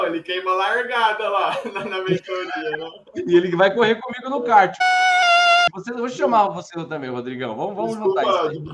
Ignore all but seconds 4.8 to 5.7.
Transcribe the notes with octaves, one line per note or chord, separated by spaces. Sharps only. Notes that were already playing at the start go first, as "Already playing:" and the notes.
Already playing: F#5
F5